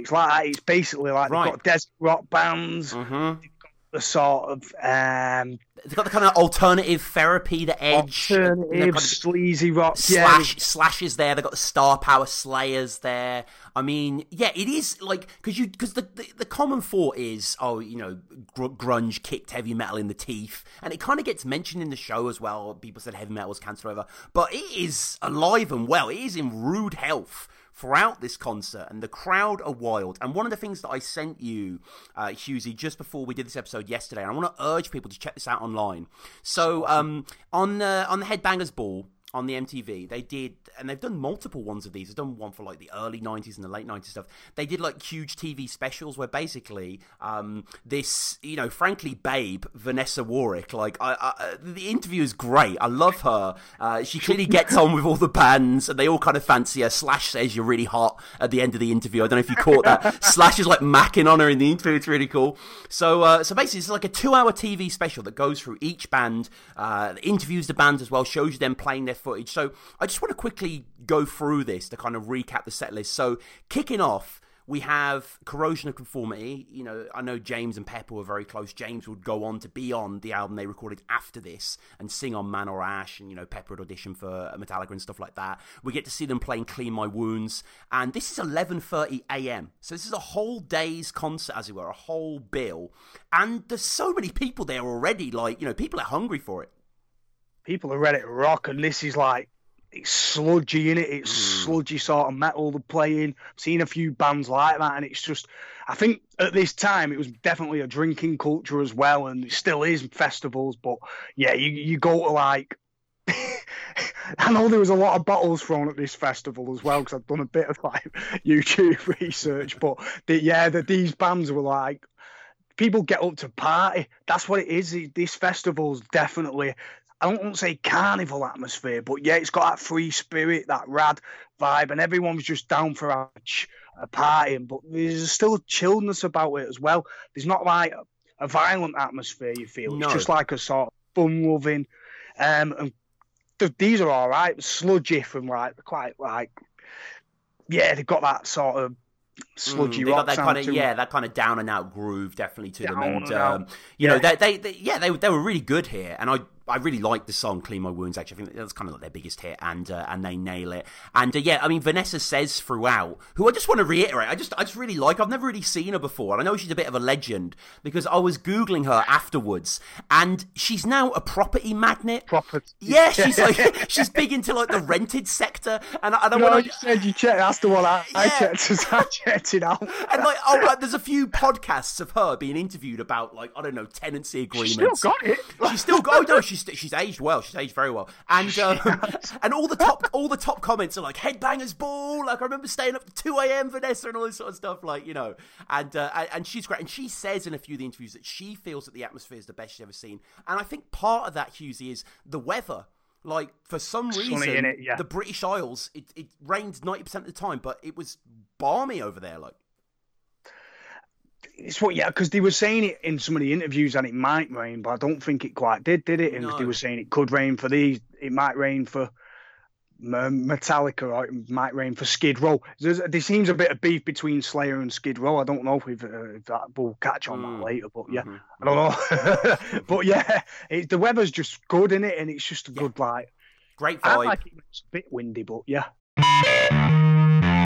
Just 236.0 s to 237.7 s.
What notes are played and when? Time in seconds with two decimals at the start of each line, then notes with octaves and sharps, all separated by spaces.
236.18 D3 B5
236.43 C5 D5
236.71 D2
236.89 D#3
237.42 F2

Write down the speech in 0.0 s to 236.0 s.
It's like it's basically like right. they've got desert rock bands. Mm-hmm the sort of um, they've got the kind of alternative therapy, the edge, alternative kind of sleazy rock, slash yeah. slashes there. They've got the star power slayers there. I mean, yeah, it is like because you because the, the, the common thought is oh you know gr- grunge kicked heavy metal in the teeth, and it kind of gets mentioned in the show as well. People said heavy metal was cancer over, but it is alive and well. It is in rude health throughout this concert, and the crowd are wild. And one of the things that I sent you, uh, Hughesy, just before we did this episode yesterday, and I want to urge people to check this out online. So um, on the on the Headbangers Ball, on the MTV. They did, and they've done multiple ones of these. They've done one for like the early 90s and the late 90s stuff. They did like huge TV specials where basically um, this, you know, frankly, babe, Vanessa Warwick, like, I, I, the interview is great. I love her. Uh, she clearly gets on with all the bands and they all kind of fancy her. Slash says you're really hot at the end of the interview. I don't know if you caught that. Slash is like macking on her in the interview. It's really cool. So, uh, so basically, it's like a two hour TV special that goes through each band, uh, interviews the bands as well, shows you them playing their footage. So I just want to quickly go through this to kind of recap the set list. So kicking off, we have Corrosion of Conformity. You know, I know James and Pepper were very close. James would go on to be on the album they recorded after this and sing on Man or Ash, and you know, Pepper would audition for Metallica and stuff like that. We get to see them playing Clean My Wounds, and this is 11:30 a.m. So this is a whole day's concert, as it were, a whole bill, and there's so many people there already. Like, you know, people are hungry for it people are ready to rock, and this is like it's sludgy in it. It's mm. sludgy sort of metal they're playing. I've seen a few bands like that, and it's just. I think at this time it was definitely a drinking culture as well, and it still is festivals. But yeah, you you go to like. I know there was a lot of bottles thrown at this festival as well because I've done a bit of like YouTube research. But the, yeah, the, these bands were like people get up to party. That's what it is. This festival's definitely I don't want to say carnival atmosphere, but yeah, it's got that free spirit, that rad vibe, and everyone's just down for a, a party. But there's still chillness about it as well. There's not like a violent atmosphere. You feel no. it's just like a sort of fun loving. Um, and th- these are all right, sludgy from like quite like yeah, they've got that sort of sludgy mm, got that kind of yeah that kind of down and out groove definitely to down them and um, you yeah. know they, they, they, yeah they, they were really good here and I I really like the song "Clean My Wounds." Actually, I think that's kind of like their biggest hit, and uh, and they nail it. And uh, yeah, I mean, Vanessa says throughout, who I just want to reiterate, I just I just really like. I've never really seen her before, and I know she's a bit of a legend because I was googling her afterwards, and she's now a property magnet. Property. Yeah, she's like she's big into like the rented sector, and I, and I No, wanna- you said you checked. That's the one I, I Yeah. checked. I checked it out. and like, oh, like, there's a few podcasts of her being interviewed about like I don't know tenancy agreements. She still got it. She's still got. Oh no, she's she's aged well. She's aged very well. And um, and all the top all the top comments are like headbangers ball. Like I remember staying up to two a.m. Vanessa and all this sort of stuff. Like you know, and uh, and- she's great. And she says in a few of the interviews that she feels that the atmosphere is the best she's ever seen. And I think part of that, Hughesy, is the weather. Like for some reason, innit? Yeah. the British Isles it, it rained ninety percent of the time, but it was balmy over there. Like It's what, yeah, because they were saying it in some of the interviews and it might rain, but I don't think it quite did, did it? And No. they were saying it could rain for these, it might rain for Metallica, or it might rain for Skid Row. There's, there seems a bit of beef between Slayer and Skid Row. I don't know if, uh, if that will catch on Mm. that later, but yeah, Mhm. I don't know. but yeah, it, the weather's just good in it, and it's just a good like. great I vibe. like it. It's a bit windy, but yeah.